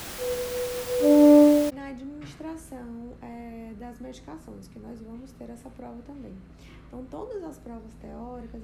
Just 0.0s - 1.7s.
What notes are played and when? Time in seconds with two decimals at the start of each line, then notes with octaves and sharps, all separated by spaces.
0.20 B4
1.02 D4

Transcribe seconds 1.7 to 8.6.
na administração é, das medicações, que nós vamos ter essa prova também. Então, todas as provas teóricas,